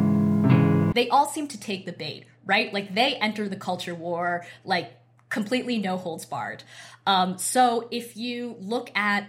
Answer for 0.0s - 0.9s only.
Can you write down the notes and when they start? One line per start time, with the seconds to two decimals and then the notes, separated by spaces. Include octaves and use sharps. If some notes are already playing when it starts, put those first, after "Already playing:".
Already playing: G#2 C#3 E3 G#3
0.44 C3
0.49 G#2 C#3 E3 G#3